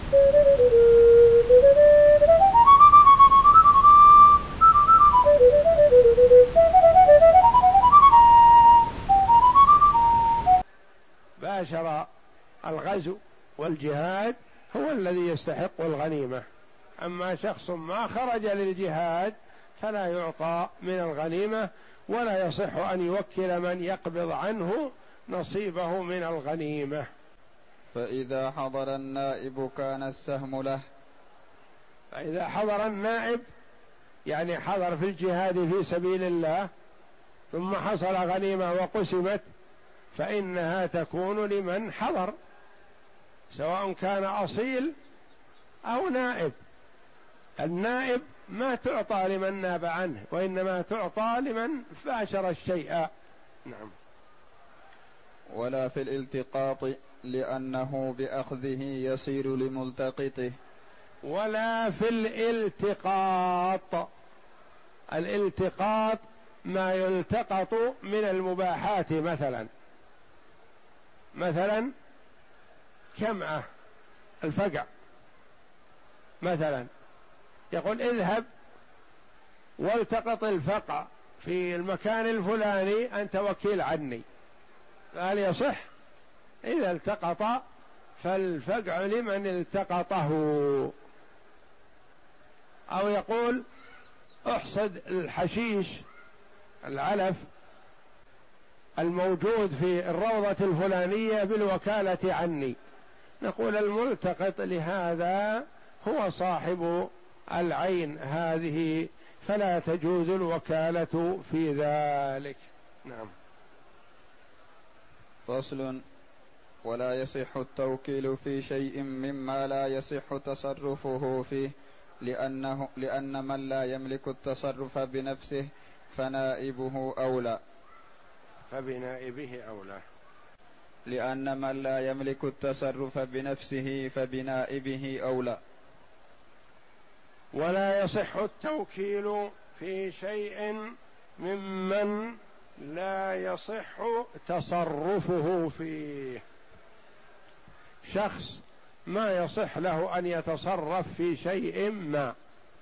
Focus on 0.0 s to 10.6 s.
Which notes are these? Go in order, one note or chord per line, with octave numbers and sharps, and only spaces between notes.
C#5
D5
C#5
B4
A#4
B4
C#5
D5
D5
E5
G5
A#5
C#6
D6
D6
C#6
C#6
C#6
D6
E6
D6
C#6
D6
E6
D6
E6
D6
B5
D5
B4
D5
E5
D5
B4
A#4
B4
B4
E5
F#5
E5
F#5
D5
E5
F#5
A#5
B5
F#5
G5
B5
D6
C#6
A#5
G5
A#5
B5
C#6
D6
D6
A#5
F#5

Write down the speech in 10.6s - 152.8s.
باشر الغزو والجهاد هو الذي يستحق الغنيمة. أما شخص ما خرج للجهاد فلا يعطى من الغنيمة ولا يصح أن يوكل من يقبض عنه نصيبه من الغنيمة. فإذا حضر النائب كان السهم له. فإذا حضر النائب يعني حضر في الجهاد في سبيل الله ثم حصل غنيمة وقسمت فإنها تكون لمن حضر سواء كان أصيل أو نائب. النائب ما تعطى لمن ناب عنه وإنما تعطى لمن باشر الشيء. نعم. ولا في الالتقاط لأنه بأخذه يصير لملتقطه. ولا في الالتقاط. الالتقاط ما يلتقط من المباحات مثلا. مثلا كمعة الفقع. مثلا يقول اذهب والتقط الفقع في المكان الفلاني أنت وكيل عني. هل يصح؟ إذا التقط فالفقع لمن التقطه. أو يقول احصد الحشيش العلف الموجود في الروضة الفلانية بالوكالة عني. نقول الملتقط لهذا هو صاحب العين هذه فلا تجوز الوكالة في ذلك. نعم. فصل. ولا يصح التوكيل في شيء مما لا يصح تصرفه فيه لأنه لأن من لا يملك التصرف بنفسه فنائبه أولى. فبنائبه أولى. لأن من لا يملك التصرف بنفسه فبنائبه أولى. ولا يصح التوكيل في شيء ممن لا يصح تصرفه فيه. شخص ما يصح له أن يتصرف في شيء ما